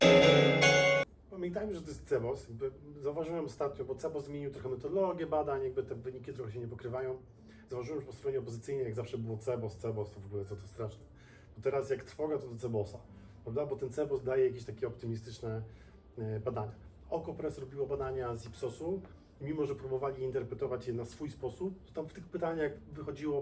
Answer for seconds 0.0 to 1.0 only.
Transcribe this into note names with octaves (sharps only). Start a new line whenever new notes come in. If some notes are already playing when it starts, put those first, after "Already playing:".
E2 D#3 F3 C4 C#4 D#6
D3 E3 C4
C#5 F5 F#5 G#5 C6 C#6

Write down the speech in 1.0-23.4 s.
pamiętajmy, że to jest CEBOS. Jakby zauważyłem ostatnio, bo CEBOS zmienił trochę metodologię badań, jakby te wyniki trochę się nie pokrywają. Zauważyłem, że po stronie opozycyjnej, jak zawsze było CEBOS, CEBOS, to w ogóle co to straszne. To teraz jak trwoga, to do CEBOSa, prawda? Bo ten CEBOS daje jakieś takie optymistyczne e, badania. OKO.press robiło badania z Ipsosu i mimo, że próbowali interpretować je na swój sposób, to tam w tych pytaniach wychodziło